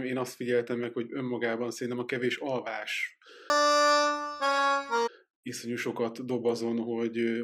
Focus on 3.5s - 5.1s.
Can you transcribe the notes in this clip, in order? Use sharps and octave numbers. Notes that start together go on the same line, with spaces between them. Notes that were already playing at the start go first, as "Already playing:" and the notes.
Already playing: D4 D5
C#4 C#5
A#3 A#4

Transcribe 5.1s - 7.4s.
iszonyú sokat dob azon, hogy,